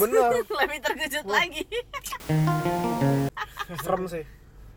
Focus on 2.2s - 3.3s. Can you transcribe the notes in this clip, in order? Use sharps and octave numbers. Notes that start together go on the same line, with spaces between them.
D#3
F4
F3
A#3
C#3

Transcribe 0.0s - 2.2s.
Bener. lebih terkejut lagi.